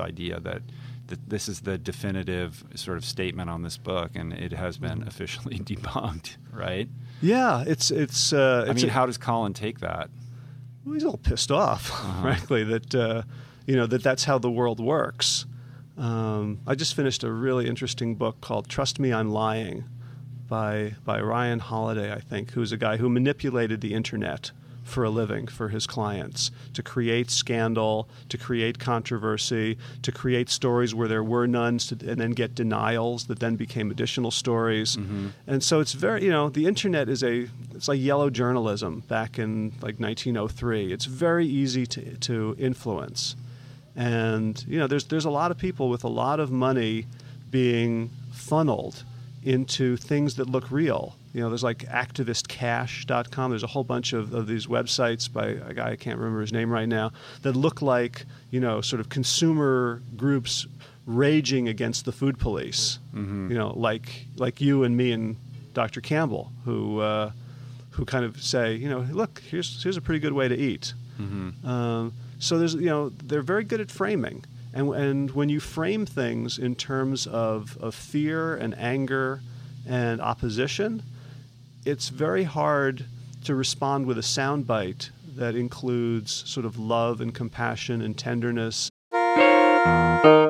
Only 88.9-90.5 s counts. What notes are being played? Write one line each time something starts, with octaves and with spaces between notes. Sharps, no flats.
F4 A#4
D#4 C5 C#5
E2
D#3 D#4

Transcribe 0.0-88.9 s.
idea that that this is the definitive sort of statement on this book, and it has been mm-hmm. officially debunked, right? Yeah, it's it's. Uh, I it's mean, a, how does Colin take that? Well, he's all pissed off, uh-huh. frankly, that uh, you know that that's how the world works. Um, I just finished a really interesting book called "Trust Me, I'm Lying" by by Ryan Holiday, I think, who's a guy who manipulated the internet for a living for his clients to create scandal, to create controversy, to create stories where there were none, to, and then get denials that then became additional stories. Mm-hmm. And so it's very, you know, the internet is a, it's like yellow journalism back in like 1903. It's very easy to, to influence. And you know, there's there's a lot of people with a lot of money being funneled into things that look real. You know, there's like activistcash.com. There's a whole bunch of, of these websites by a guy I can't remember his name right now that look like you know sort of consumer groups raging against the food police. Mm-hmm. You know, like like you and me and Dr. Campbell, who uh, who kind of say, you know, look, here's here's a pretty good way to eat. Mm-hmm. Um, so there's you know they're very good at framing, and and when you frame things in terms of of fear and anger and opposition, it's very hard to respond with a soundbite that includes sort of love and compassion and tenderness